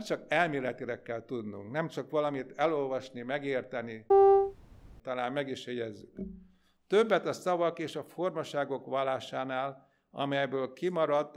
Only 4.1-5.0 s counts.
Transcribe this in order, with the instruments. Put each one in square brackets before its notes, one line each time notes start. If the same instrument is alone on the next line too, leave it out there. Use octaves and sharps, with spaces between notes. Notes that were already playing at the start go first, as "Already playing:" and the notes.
Already playing: [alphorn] G4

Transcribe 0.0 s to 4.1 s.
csak elméletileg kell tudnunk, nem csak valamit elolvasni, megérteni,